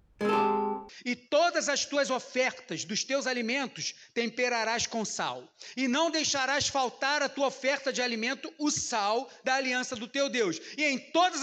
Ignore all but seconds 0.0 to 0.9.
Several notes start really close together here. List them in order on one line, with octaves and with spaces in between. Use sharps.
G#3 C4 A4 G4